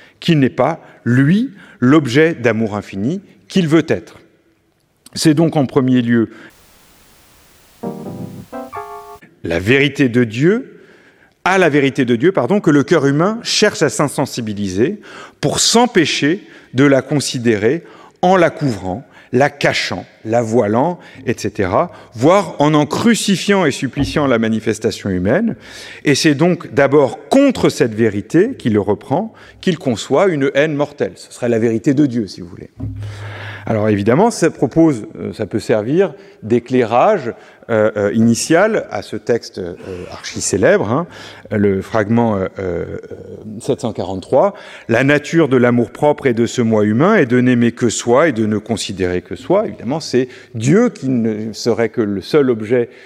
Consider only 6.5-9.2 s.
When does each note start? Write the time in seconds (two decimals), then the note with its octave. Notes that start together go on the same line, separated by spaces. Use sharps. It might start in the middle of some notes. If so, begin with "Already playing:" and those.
7.83 D#3 F#3 G3 A#3
8.05 G#2 C3 E3 F3 G3 B3
8.53 B3 C#4 C5 E5 G5
8.73 G#4 F5 A5 C#6 D6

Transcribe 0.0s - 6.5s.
qu'il n'est pas, lui, l'objet d'amour infini qu'il veut être. C'est donc en premier lieu